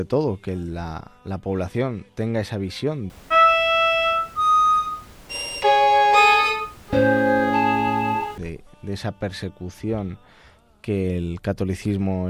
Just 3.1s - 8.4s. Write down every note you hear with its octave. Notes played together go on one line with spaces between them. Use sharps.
E5
D#6
F7
G#4 C#5
A4 D#6
A2 C#4 G#4 C5
A5